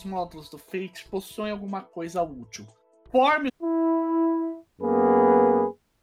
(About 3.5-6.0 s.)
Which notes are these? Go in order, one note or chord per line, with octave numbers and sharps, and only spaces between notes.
E4
F#2 A#3 B3 G#4 B4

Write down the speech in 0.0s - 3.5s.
módulos do Fate possuem alguma coisa útil. Forme